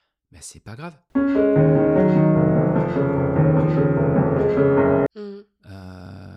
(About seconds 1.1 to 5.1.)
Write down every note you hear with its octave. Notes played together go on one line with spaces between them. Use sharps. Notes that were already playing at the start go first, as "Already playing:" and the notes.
C#4
G#3
D#2
D#3
F#3
D#3
F1
F2
F3
C#3
F1
D#2
F3
C#3
F1
F2
G#3
C#3
F#1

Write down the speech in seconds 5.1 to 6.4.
Mmh. Euh...